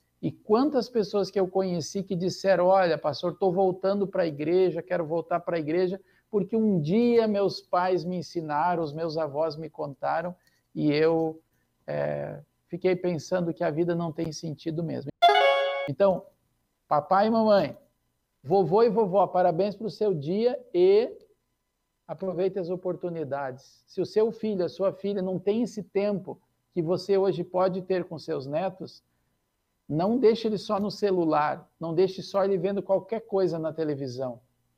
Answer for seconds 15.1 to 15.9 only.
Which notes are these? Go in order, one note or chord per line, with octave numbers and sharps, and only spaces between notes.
F5
G#4
F#5
C#5